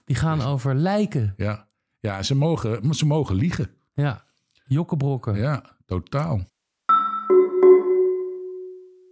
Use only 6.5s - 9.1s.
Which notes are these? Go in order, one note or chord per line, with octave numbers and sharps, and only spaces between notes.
E6
F#4
F#4